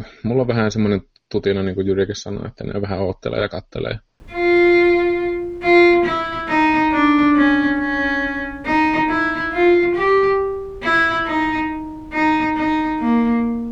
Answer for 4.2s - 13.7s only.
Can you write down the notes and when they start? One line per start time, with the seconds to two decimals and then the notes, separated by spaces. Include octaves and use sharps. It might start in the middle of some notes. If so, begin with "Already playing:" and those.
4.32 F4
5.63 F4
6.05 E4
6.48 D#4
6.92 D4
7.35 C#4
7.79 C#4
8.66 D#4
9.09 E4
9.53 F4
9.95 G4
10.83 E4
11.26 D#4
12.13 D#4
12.56 D#4
13.00 A#3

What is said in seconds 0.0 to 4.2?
mulla on vähän semmoinen tutina, niin kuin Jyrikin sanoi, että ne vähän oottelee ja kattelee,